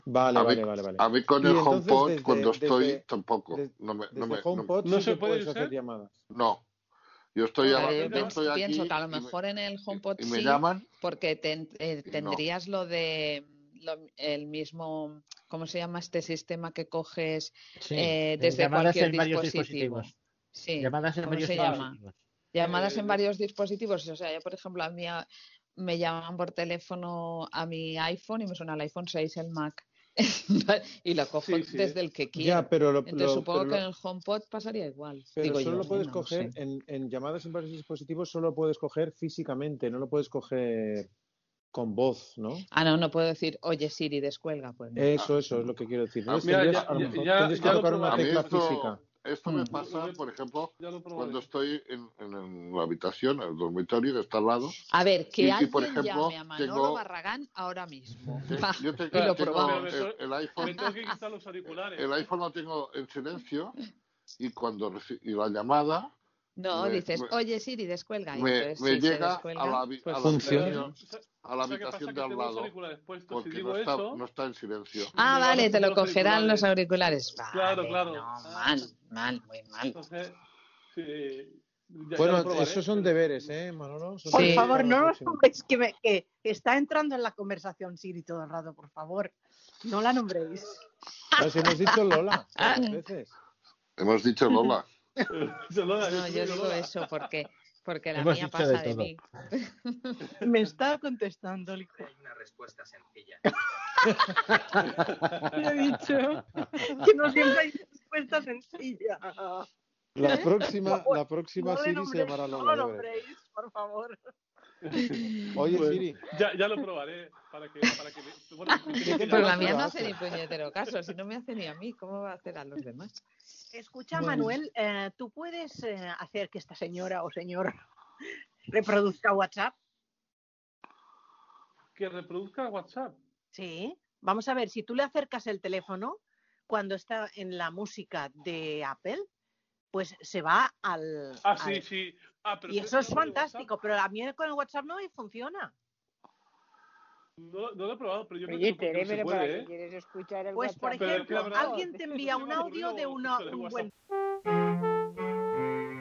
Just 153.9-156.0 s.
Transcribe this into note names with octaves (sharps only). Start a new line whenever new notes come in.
G4
F3 G#4
A4
F#3 A4
C3